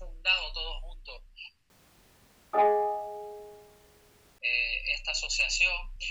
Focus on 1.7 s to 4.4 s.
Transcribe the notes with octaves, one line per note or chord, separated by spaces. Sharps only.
G#4 D#5 F#5 G#5 D#6